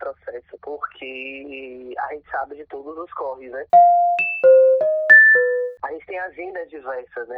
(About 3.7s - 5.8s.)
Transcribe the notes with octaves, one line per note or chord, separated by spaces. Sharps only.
F5
E7
C5
D#5
A6
B4